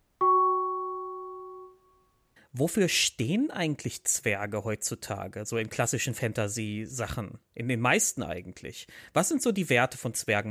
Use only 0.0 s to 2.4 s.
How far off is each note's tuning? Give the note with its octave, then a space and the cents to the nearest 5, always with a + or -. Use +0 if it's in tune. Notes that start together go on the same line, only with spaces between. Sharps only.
F#4 +0 G5 -20 C#6 +5